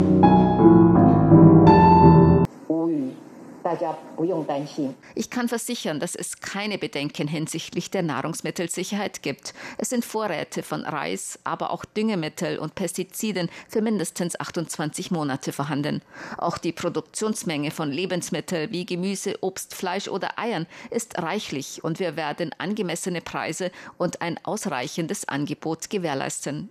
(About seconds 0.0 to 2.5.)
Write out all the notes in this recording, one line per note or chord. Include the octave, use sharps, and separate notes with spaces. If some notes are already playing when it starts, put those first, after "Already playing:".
Already playing: F#2 D#3 F#3
B1 G#5
A2 F3
G#1
G#2 E3 G3
F1 A5
E2 C3